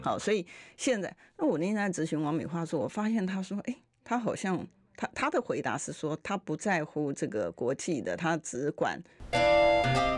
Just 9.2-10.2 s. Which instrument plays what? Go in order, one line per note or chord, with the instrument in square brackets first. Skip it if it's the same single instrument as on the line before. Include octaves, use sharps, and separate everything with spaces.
[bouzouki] E3 D4 E4 [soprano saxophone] F5
[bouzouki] C3 E3 A#3
C4 G4 D#5